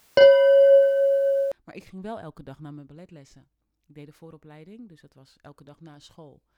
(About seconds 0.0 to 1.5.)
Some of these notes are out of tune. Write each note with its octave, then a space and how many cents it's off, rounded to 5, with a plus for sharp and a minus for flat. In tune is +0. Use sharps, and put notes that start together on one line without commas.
C#5 -10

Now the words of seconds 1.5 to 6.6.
Maar ik ging wel elke dag naar mijn balletlessen. Ik deed de vooropleiding, dus dat was elke dag na school.